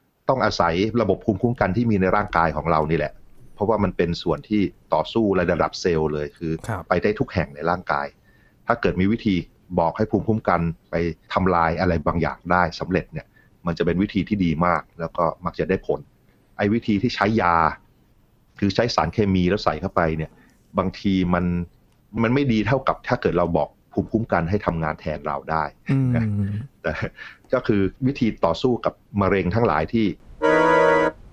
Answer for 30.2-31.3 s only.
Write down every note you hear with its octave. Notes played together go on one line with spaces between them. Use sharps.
E2 D#4 A#4 B4 C#5 B5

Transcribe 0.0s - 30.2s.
ต้องอาศัยระบบภูมิคุ้มกันที่มีในร่างกายของเรานี่แหละเพราะว่ามันเป็นส่วนที่ต่อสู้ระดับเซลล์เลยคือไปได้ทุกแห่งในร่างกายถ้าเกิดมีวิธีบอกให้ภูมิคุ้มกันไปทำลายอะไรบางอย่างได้สำเร็จเนี่ยมันจะเป็นวิธีที่ดีมาก แล้วก็มักจะได้ผลไอ้วิธีที่ใช้ยาคือใช้สารเคมีแล้วใส่เข้าไปเนี่ยบางทีมันมันไม่ดีเท่ากับถ้าเกิดเราบอก ภูมิคุ้มกันให้ทำงานแทนเราได้นะแต่ก็คือวิธีต่อสู้กับมะเร็งทั้งหลายที่